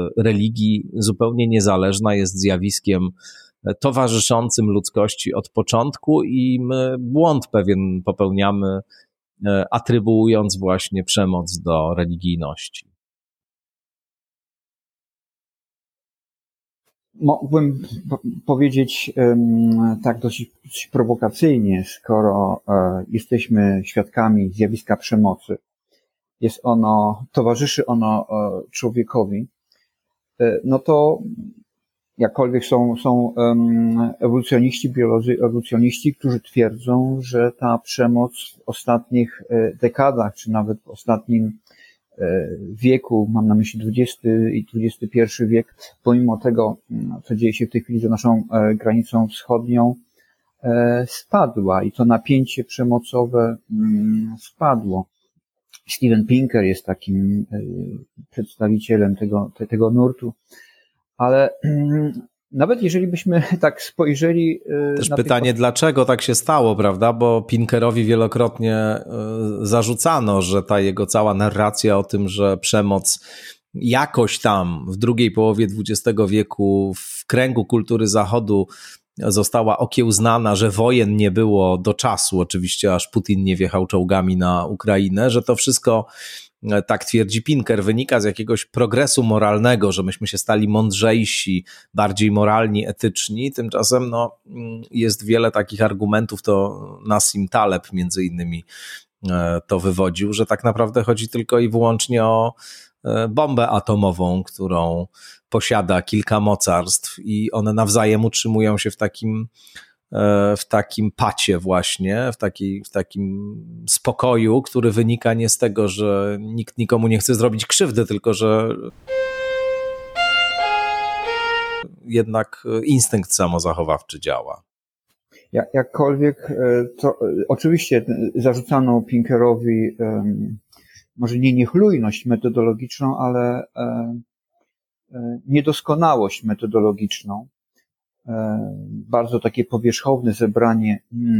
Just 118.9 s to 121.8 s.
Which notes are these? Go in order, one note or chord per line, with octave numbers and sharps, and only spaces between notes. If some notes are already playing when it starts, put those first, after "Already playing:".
C5
F5
G#4
A#4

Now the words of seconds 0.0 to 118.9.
religii zupełnie niezależna, jest zjawiskiem towarzyszącym ludzkości od początku i my błąd pewien popełniamy E, atrybuując właśnie przemoc do religijności. Mógłbym powiedzieć tak dosyć prowokacyjnie, skoro e, jesteśmy świadkami zjawiska przemocy, jest ono, towarzyszy ono e, człowiekowi, no to jakkolwiek są, są ewolucjoniści, biolodzy, ewolucjoniści, którzy twierdzą, że ta przemoc w ostatnich e, dekadach, czy nawet w ostatnim e, wieku, mam na myśli XX i XXI wiek, pomimo tego, mm, co dzieje się w tej chwili za naszą e, granicą wschodnią, spadła i to napięcie przemocowe mm, spadło. Steven Pinker jest takim przedstawicielem tego, tego nurtu ale nawet jeżeli byśmy tak spojrzeli. E, Też pytanie, tych... dlaczego tak się stało, prawda? Bo Pinkerowi wielokrotnie e, zarzucano, że ta jego cała narracja o tym, że przemoc jakoś tam w drugiej połowie XX wieku w kręgu kultury Zachodu została okiełznana, że wojen nie było do czasu, oczywiście aż Putin nie wjechał czołgami na Ukrainę, że to wszystko tak twierdzi Pinker, wynika z jakiegoś progresu moralnego, że myśmy się stali mądrzejsi, bardziej moralni, etyczni. Tymczasem no, mm, jest wiele takich argumentów, to Nassim Taleb między innymi e, to wywodził, że tak naprawdę chodzi tylko i wyłącznie o e, bombę atomową, którą posiada kilka mocarstw i one nawzajem utrzymują się w takim E, w takim pacie właśnie, w, taki, w takim spokoju, który wynika nie z tego, że nikt nikomu nie chce zrobić krzywdy, tylko że